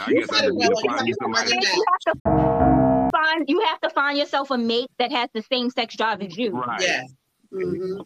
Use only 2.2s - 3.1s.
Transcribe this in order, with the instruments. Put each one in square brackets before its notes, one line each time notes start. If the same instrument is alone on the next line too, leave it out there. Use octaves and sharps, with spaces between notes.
[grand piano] C2 C3 D#3
C2 C3 D#3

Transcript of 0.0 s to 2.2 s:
You guess I said it, just to You have to find And you have to